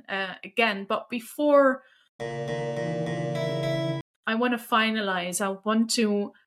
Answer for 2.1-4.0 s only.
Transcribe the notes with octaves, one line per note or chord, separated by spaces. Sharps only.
A#2 C#3
A#2 D#3
A#2 E3
D#3
E3
A#2 C#3
E4
C#3
E4
D#3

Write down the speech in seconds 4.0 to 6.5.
I want to finalize, I want to